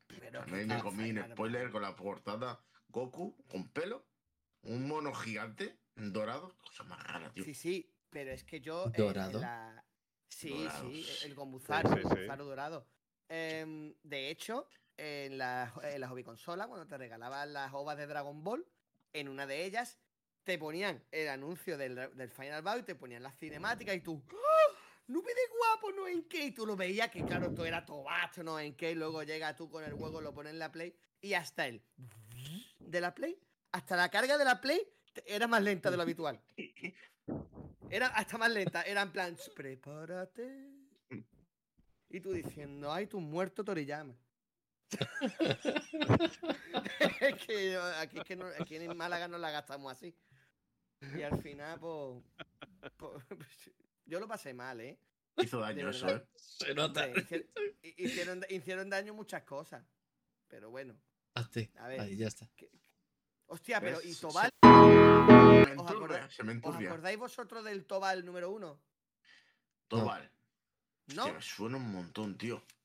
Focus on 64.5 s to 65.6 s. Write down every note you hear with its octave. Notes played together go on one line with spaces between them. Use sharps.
E2 B2 G#3 B5
E2 B2 G#3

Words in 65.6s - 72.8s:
me ¿Os enturbia, acordáis, se me os enturbia. acordáis vosotros del Tobal número uno? Tobal. ¿No? Hostia, me suena un montón, tío.